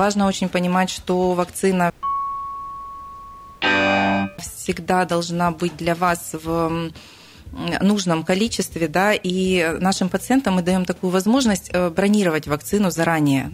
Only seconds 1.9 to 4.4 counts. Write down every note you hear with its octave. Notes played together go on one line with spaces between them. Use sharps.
C#6
G2 B2 G3 D4 D5 D#6 G6